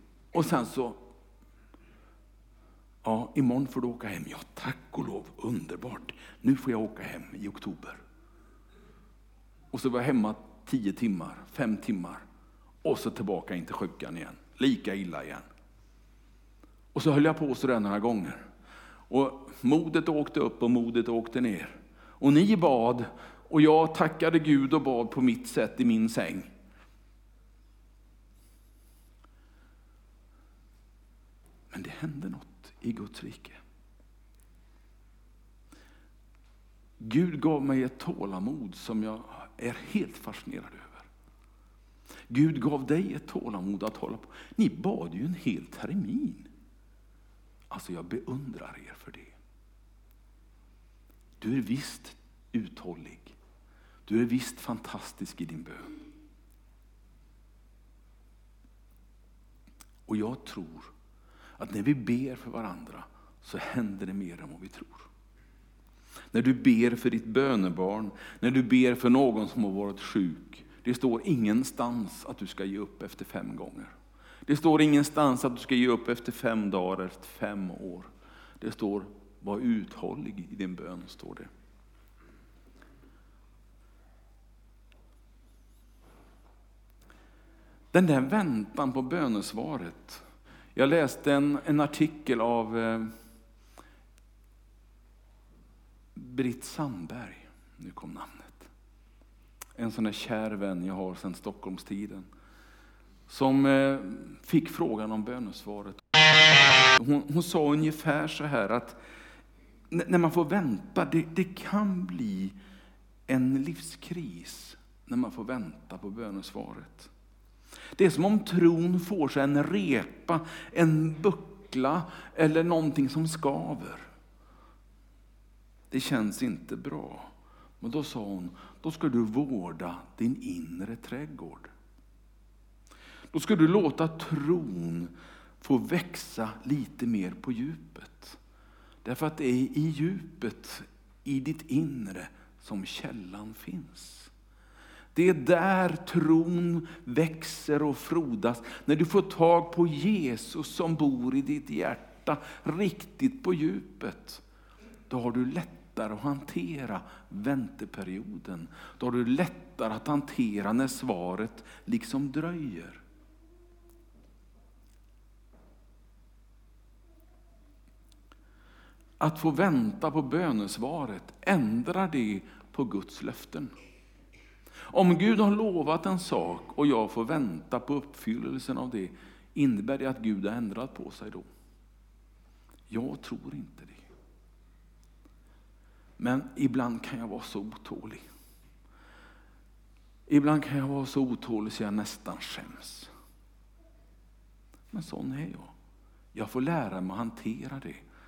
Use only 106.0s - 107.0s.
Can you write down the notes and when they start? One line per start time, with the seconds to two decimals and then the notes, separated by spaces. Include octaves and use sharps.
106.15 D#3
106.33 D#3
106.52 C#3
106.70 C3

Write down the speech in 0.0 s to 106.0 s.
och sen så, ja imorgon får du åka hem. Ja tack och lov, underbart. Nu får jag åka hem i oktober. Och så var jag hemma tio timmar, fem timmar och så tillbaka in till sjukan igen. Lika illa igen. Och så höll jag på sådär några gånger. Och modet åkte upp och modet åkte ner. Och ni bad och jag tackade Gud och bad på mitt sätt i min säng. Men det hände något i Guds rike. Gud gav mig ett tålamod som jag är helt fascinerad över. Gud gav dig ett tålamod att hålla på. Ni bad ju en hel termin. Alltså jag beundrar er för det. Du är visst uthållig. Du är visst fantastisk i din bön. Och jag tror att när vi ber för varandra så händer det mer än vad vi tror. När du ber för ditt bönebarn, när du ber för någon som har varit sjuk. Det står ingenstans att du ska ge upp efter fem gånger. Det står ingenstans att du ska ge upp efter fem dagar, efter fem år. Det står, var uthållig i din bön, står det. Den där väntan på bönesvaret. Jag läste en, en artikel av eh, Britt Sandberg. Nu kom namnet. En sån där kär vän jag har sedan Stockholmstiden. Som eh, fick frågan om bönesvaret.